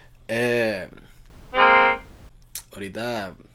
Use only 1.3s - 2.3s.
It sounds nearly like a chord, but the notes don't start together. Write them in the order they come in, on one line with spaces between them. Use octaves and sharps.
C4 G#3 A#3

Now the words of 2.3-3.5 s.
ahorita